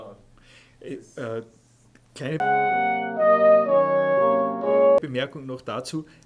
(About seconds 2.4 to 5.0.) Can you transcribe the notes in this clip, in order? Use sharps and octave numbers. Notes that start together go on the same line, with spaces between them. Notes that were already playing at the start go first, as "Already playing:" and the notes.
Already playing: C#3 G#3 C4 F#5
C3 F#3 A#3
C3 F#3 A#3 D#5
D#3 F#3 C#4 C#5
C3 F#3 A#3 C#4
A#2 G#3 C#4 C#5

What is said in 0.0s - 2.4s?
hat. Kleine